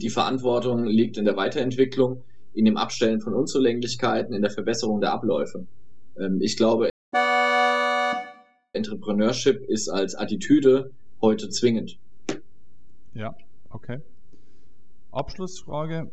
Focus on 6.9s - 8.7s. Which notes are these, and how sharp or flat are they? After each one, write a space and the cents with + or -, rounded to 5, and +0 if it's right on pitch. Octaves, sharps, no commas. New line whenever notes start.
B3 -10 D5 -25 F#5 +0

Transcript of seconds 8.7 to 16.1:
Entrepreneurship ist als Attitüde heute zwingend. Ja, okay. Abschlussfrage,